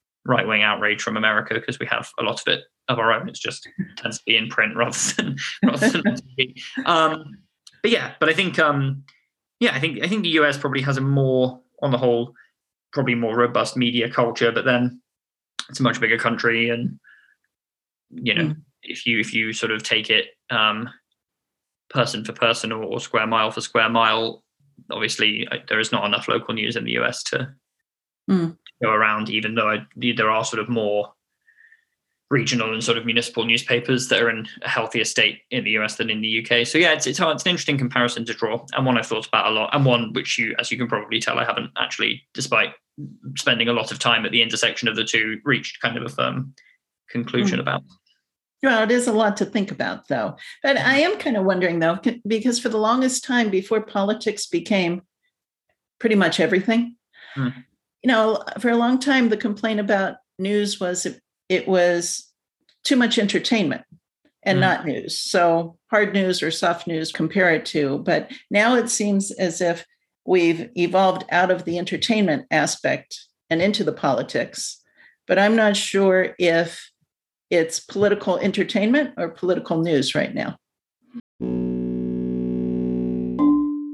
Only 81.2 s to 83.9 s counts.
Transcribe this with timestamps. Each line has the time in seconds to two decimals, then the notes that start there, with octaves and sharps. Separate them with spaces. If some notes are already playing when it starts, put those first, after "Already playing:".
81.41 B1
83.39 D4